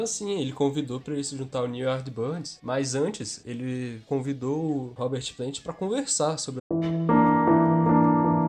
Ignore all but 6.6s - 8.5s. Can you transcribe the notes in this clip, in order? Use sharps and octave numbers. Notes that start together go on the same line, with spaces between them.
E3
A#3 D4
E3
A#3 D4
E3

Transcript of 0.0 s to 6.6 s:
assim, ele convidou pra ele se juntar ao New Yardbirds. Mas antes, ele convidou o Robert Plant pra conversar sobre